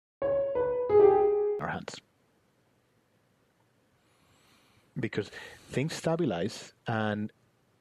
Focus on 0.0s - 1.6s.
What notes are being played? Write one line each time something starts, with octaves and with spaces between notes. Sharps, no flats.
C#5
B4
G#4
G4
G#4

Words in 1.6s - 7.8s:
our hands. Because things stabilize and